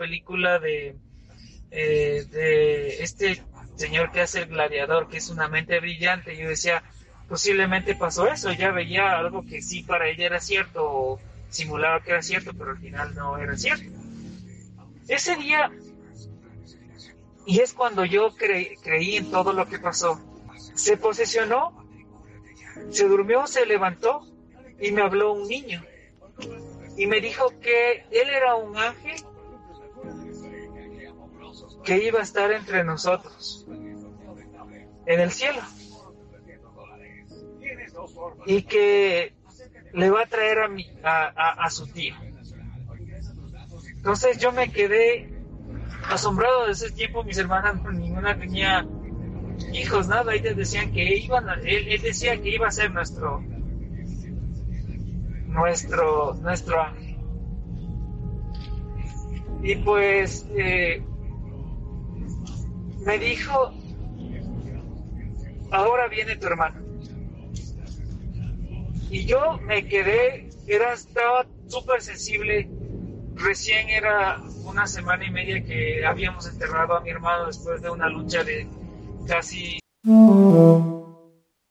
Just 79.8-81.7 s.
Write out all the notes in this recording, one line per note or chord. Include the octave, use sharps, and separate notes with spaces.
A3
G3
E3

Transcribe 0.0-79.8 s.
película de, eh, de este señor que hace el gladiador, que es una mente brillante, yo decía, posiblemente pasó eso, ya veía algo que sí para ella era cierto, o simulaba que era cierto, pero al final no era cierto. Ese día, y es cuando yo cre creí en todo lo que pasó, se posesionó, se durmió, se levantó y me habló un niño. Y me dijo que él era un ángel que iba a estar entre nosotros en el cielo y que le va a traer a, mi, a, a, su tío. Entonces yo me quedé asombrado de ese tiempo, mis hermanas ninguna tenía hijos, nada, ellas decían que iban, a, él, él, decía que iba a ser nuestro, nuestro, nuestro ángel. Y pues eh, me dijo, ahora viene tu hermano. Y yo me quedé, era, estaba súper sensible. Recién era una semana y media que habíamos enterrado a mi hermano después de una lucha de casi